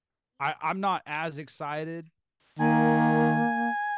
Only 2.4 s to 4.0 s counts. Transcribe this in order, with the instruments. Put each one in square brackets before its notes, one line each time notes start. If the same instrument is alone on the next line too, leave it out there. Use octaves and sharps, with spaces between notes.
[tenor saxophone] D#3 [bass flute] A#3 [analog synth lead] G#5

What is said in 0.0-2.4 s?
I I'm not as excited.